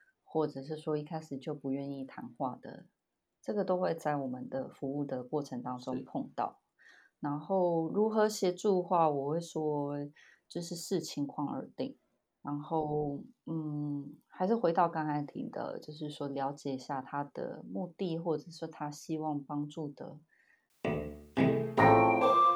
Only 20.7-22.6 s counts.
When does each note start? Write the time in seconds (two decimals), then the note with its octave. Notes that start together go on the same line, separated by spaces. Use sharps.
20.85 D2
21.37 C3 E3 G#3 A3 G#4
21.78 A1 F2 A2 G#3 G5 A#5
22.21 F4 A#4 C5 D6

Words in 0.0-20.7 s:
或者是说一开始就不愿意谈话的，这个都会在我们的服务的过程当中碰到。然后如何协助的话，我会说就是视情况而定。然后，嗯，还是回到刚才提的，就是说了解一下他的目的，或者说他希望帮助的